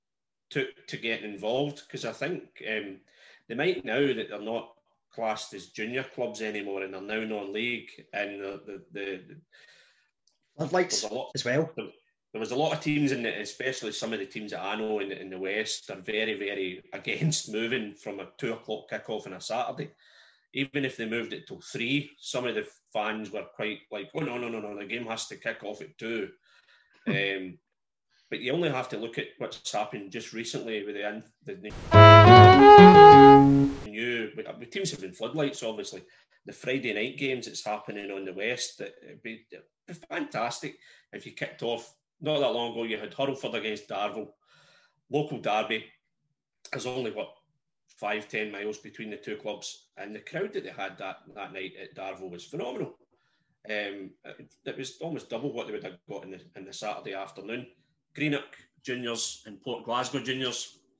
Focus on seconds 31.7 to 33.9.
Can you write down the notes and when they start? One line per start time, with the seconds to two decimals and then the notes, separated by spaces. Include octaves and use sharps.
31.93 G#2 E4
32.27 A#2 F#4
32.36 G#2
32.44 A#2
32.53 C#3
32.62 G#4
32.78 F#3
32.94 D#3 G#4
33.12 C#3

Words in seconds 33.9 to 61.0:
new the teams have been floodlights. Obviously, the Friday night games that's happening on the West. That it'd be, it'd be fantastic if you kicked off not that long ago. You had Hurlford against Darvel, local derby. There's only what five ten miles between the two clubs, and the crowd that they had that that night at Darvel was phenomenal. Um, it, it was almost double what they would have got in the, in the Saturday afternoon. Greenock Juniors and Port Glasgow Juniors